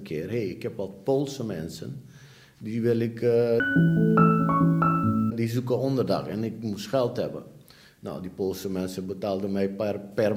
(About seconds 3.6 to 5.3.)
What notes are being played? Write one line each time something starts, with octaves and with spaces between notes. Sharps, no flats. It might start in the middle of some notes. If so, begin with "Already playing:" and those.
Already playing: C#4 F#6
E3
A3
E3 E6
C#4
C#6
E3
C#4 E6
A2